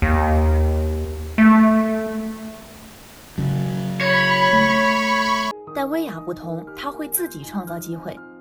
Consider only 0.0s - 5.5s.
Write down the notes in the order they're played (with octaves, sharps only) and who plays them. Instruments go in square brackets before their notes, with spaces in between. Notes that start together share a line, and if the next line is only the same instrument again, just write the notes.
[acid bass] D#2
A3
[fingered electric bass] C#3 F#3
[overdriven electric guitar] C#5 [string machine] B5
[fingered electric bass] A3 [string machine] B5 C#6